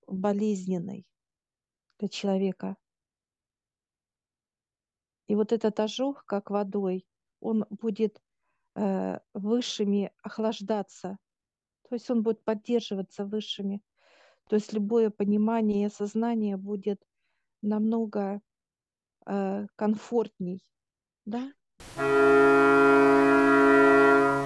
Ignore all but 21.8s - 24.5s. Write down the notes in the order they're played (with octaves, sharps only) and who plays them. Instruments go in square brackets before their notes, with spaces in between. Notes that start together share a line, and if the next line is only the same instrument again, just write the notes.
[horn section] C#3 E4